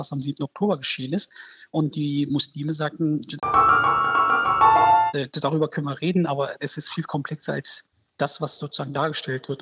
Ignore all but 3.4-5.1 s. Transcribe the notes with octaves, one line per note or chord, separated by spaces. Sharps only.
D6
C#6 E6
D6 F6
C#6 E6
F6
C#6 E6
D6 F6
C#6 E6
A5 C#6
F5 A5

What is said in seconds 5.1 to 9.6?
darüber können wir reden, aber es ist viel komplexer als das, was sozusagen dargestellt wird.